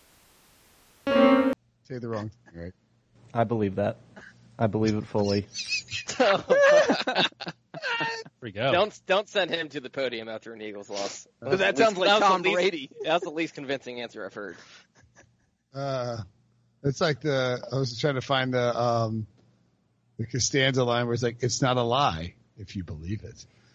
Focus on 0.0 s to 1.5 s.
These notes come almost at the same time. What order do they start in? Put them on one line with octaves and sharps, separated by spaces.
C#4 A#3 C4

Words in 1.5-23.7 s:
Say the wrong thing, right? I believe that. I believe it fully. There we go. Don't don't send him to the podium after an Eagles loss. that That sounds was like the Tom least- Brady. That was the least convincing answer I've heard. Uh, it's like the, I was trying to find the, um, the Costanza line where it's like, it's not a lie if you believe it.